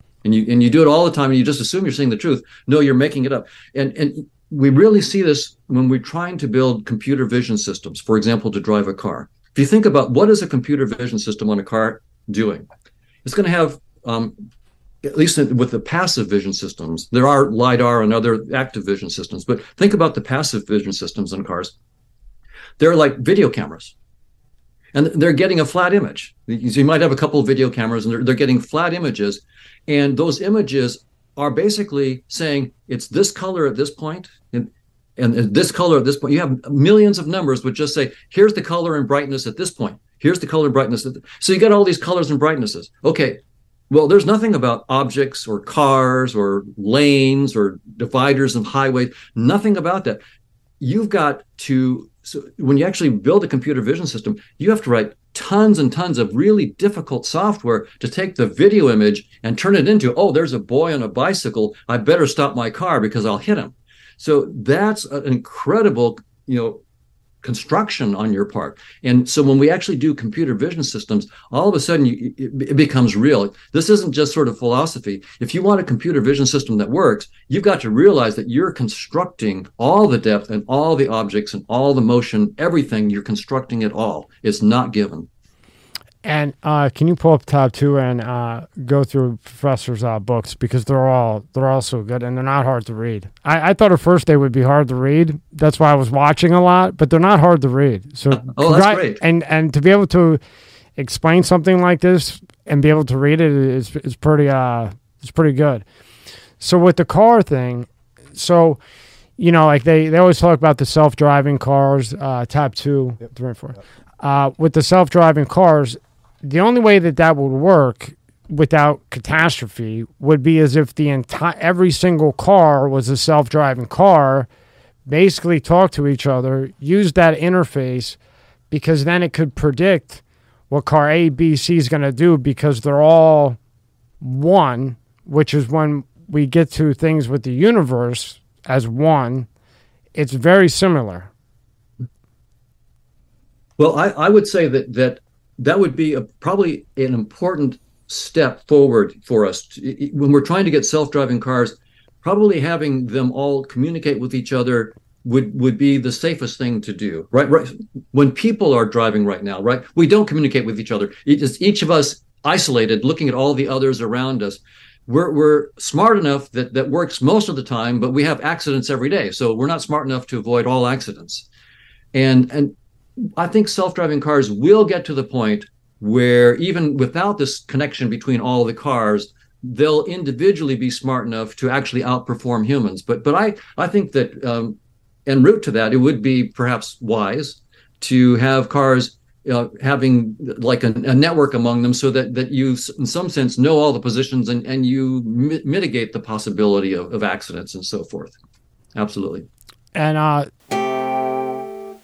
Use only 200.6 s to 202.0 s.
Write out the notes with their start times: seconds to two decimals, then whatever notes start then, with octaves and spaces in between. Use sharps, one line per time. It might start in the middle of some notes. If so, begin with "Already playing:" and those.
200.71 C3 A3 G4 G5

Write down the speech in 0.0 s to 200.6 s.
And you and you do it all the time and you just assume you're seeing the truth. No you're making it up. And and we really see this when we're trying to build computer vision systems, for example, to drive a car. If you think about what is a computer vision system on a car doing, it's going to have, um, at least with the passive vision systems, there are LiDAR and other active vision systems, but think about the passive vision systems in cars. They're like video cameras. And they're getting a flat image. You might have a couple of video cameras and they're, they're getting flat images. And those images are basically saying it's this color at this point and, and this color at this point. You have millions of numbers which just say, here's the color and brightness at this point. Here's the color and brightness. so you got all these colors and brightnesses. Okay. Well, there's nothing about objects or cars or lanes or dividers of highways, nothing about that. You've got to, so when you actually build a computer vision system, you have to write tons and tons of really difficult software to take the video image and turn it into, oh, there's a boy on a bicycle. I better stop my car because I'll hit him. So that's an incredible, you know, construction on your part. And so when we actually do computer vision systems, all of a sudden you, it, it, becomes real. This isn't just sort of philosophy. If you want a computer vision system that works, you've got to realize that you're constructing all the depth and all the objects and all the motion, everything, you're constructing it all. It's not given. And uh, can you pull up tab two and uh, go through Professor's uh, books because they're all they're all so good and they're not hard to read. I, I, thought at first they would be hard to read. That's why I was watching a lot, but they're not hard to read. So oh, that's great. And and to be able to explain something like this and be able to read it is is pretty uh it's pretty good. So with the car thing, so you know like they they always talk about the self driving cars. Uh, tab two, yep. three and four. Yep. Uh, with the self driving cars, the only way that that would work without catastrophe would be as if the entire every single car was a self-driving car basically talk to each other use that interface because then it could predict what car a b c is going to do because they're all one, which is when we get to things with the universe as one, it's very similar. Well, I, I would say that that that would be a, probably an important step forward for us to, when we're trying to get self-driving cars. Probably having them all communicate with each other would would be the safest thing to do. Right, right. When people are driving right now, right, we don't communicate with each other. It's each of us isolated, looking at all the others around us. We're, we're smart enough that that works most of the time, but we have accidents every day. So we're not smart enough to avoid all accidents. And and I think self-driving cars will get to the point where even without this connection between all the cars, they'll individually be smart enough to actually outperform humans. But but I I think that um, en route to that, it would be perhaps wise to have cars uh, having like a, a, network among them so that that you in some sense know all the positions and and you mi- mitigate the possibility of, of accidents and so forth absolutely and uh,